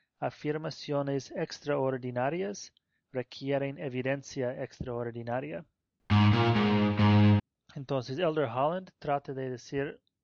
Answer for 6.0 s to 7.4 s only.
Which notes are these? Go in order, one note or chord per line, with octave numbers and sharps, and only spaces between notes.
G#2
A#2
G#2
G#2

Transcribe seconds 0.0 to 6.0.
afirmaciones extraordinarias requieren evidencia extraordinaria.